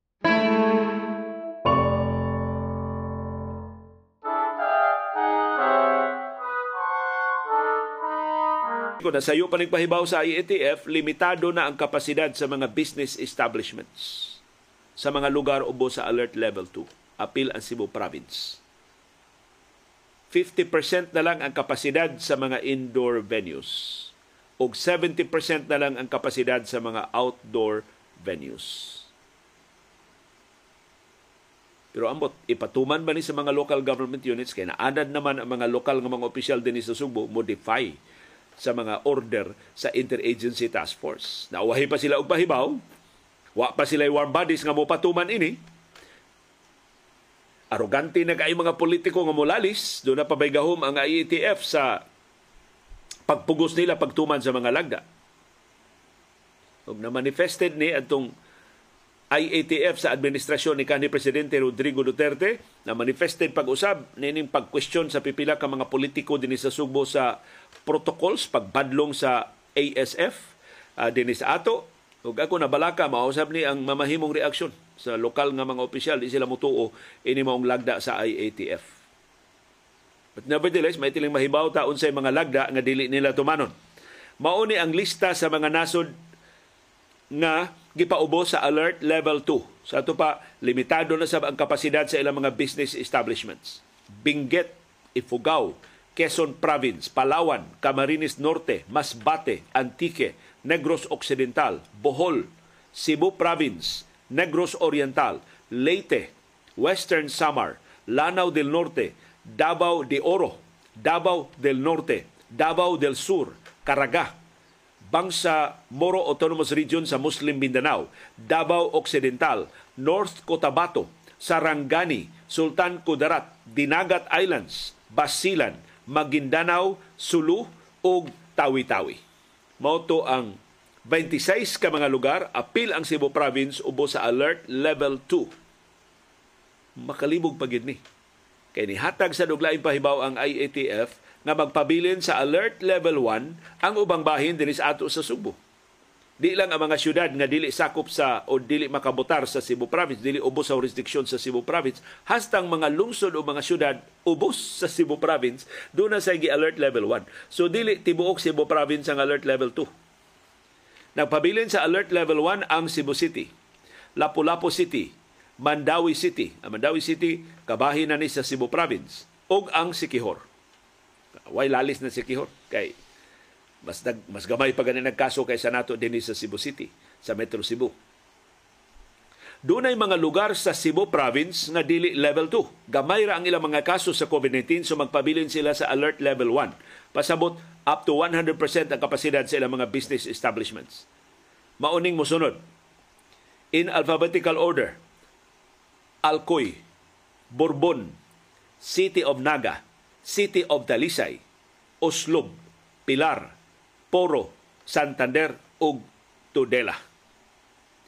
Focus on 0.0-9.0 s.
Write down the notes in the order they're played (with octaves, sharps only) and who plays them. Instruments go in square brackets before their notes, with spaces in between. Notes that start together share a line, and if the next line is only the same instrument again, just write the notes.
[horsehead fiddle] G#3 A3 [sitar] E4
[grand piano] F1 D5 C#6 F7
[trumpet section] D4 E4 G#4 A4
G#4 D5 E5 F5 G5
D#4 G#4 F#5
C4 G4 G#4 C#5 E5 F#5
B4 D#6
C5 F#5 A5 C6 C#6
D4 D#4 A4
D#4 B5
G#3 A#3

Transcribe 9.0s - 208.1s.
kung nasayo pa pahibaw sa IETF, limitado na ang kapasidad sa mga business establishments sa mga lugar ubo sa Alert Level 2. Apil ang Cebu Province. 50% na lang ang kapasidad sa mga indoor venues ug 70% na lang ang kapasidad sa mga outdoor venues. Pero ambot, ipatuman ba ni sa mga local government units, kaya naanad naman ang mga lokal nga mga opisyal din sa Subo, modify sa mga order sa Interagency Task Force. Nauwahi pa sila og pahibaw, wa pa sila warm bodies nga mo patuman ini. Arogante na kay mga politiko nga mulalis, do na pabaygahom ang IETF sa pagpugos nila pagtuman sa mga lagda. Ug na manifested ni atong IATF sa administrasyon ni kanhi Presidente Rodrigo Duterte na manifested pag-usab nining pag-question sa pipila ka mga politiko dinhi sa Subo sa protocols pagbadlong sa ASF uh, dinhi sa ato ug ako nabalaka mausab ni ang mamahimong reaksyon sa lokal nga mga opisyal di sila mutuo ini maong lagda sa IATF. But nevertheless, may tiling mahibaw ta unsay mga lagda nga dili nila tumanon. Mao ni ang lista sa mga nasod nga gipaubo sa alert level 2. Sa ato pa, limitado na sa ang kapasidad sa ilang mga business establishments. Benguet, Ifugao, Quezon Province, Palawan, Camarines Norte, Masbate, Antique, Negros Occidental, Bohol, Cebu Province, Negros Oriental, Leyte, Western Samar, Lanao del Norte, Davao de Oro, Davao del Norte, Davao del Sur, Caraga, Bangsa Moro Autonomous Region sa Muslim Mindanao, Davao Occidental, North Cotabato, Sarangani, Sultan Kudarat, Dinagat Islands, Basilan, Maguindanao, Sulu ug Tawi-Tawi. Mao ang 26 ka mga lugar apil ang Cebu Province ubo sa alert level 2. Makalibog pagid ni. Kay nihatag sa duglaing pahibaw ang IATF nga magpabilin sa alert level 1 ang ubang bahin dinhi sa ato sa Subo. Di lang ang mga syudad nga dili sakop sa o dili makabotar sa Cebu Province, dili ubos sa jurisdiction sa Cebu Province, hastang mga lungsod o mga syudad ubos sa Cebu Province, doon na sa alert level 1. So dili tibuok Cebu Province ang alert level 2. Nagpabilin sa alert level 1 ang Cebu City, Lapu-Lapu City, Mandawi City. Ang Mandawi City, kabahin na ni sa Cebu Province. ug ang Sikihor way lalis na si Kihor kay mas nag, mas gamay pa ganin nagkaso kay nato dinhi sa Cebu City sa Metro Cebu. Doon ay mga lugar sa Cebu Province nga dili level 2. Gamay ra ang ilang mga kaso sa COVID-19 so magpabilin sila sa alert level 1. Pasabot up to 100% ang kapasidad sa ilang mga business establishments. Mauning mosunod. in alphabetical order. Alcoy, Bourbon, City of Naga, City of Dalisay, Oslob, Pilar, Poro, Santander ug Tudela.